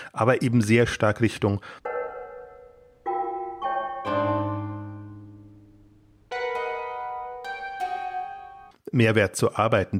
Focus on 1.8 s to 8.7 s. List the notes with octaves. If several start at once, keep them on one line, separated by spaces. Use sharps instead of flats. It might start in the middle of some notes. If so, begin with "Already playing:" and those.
A#4 B4 C#5 D#5 F#5 A5
F4 F#4 A#4 F5 G5
C#5 E5 G5 A5 C#6
G#2 D4 C5 G5
A#4 B4 F#5
G#4 D#5 B5
C#5 G5
F#4 G#4 C#5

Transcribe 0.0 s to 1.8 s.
aber eben sehr stark Richtung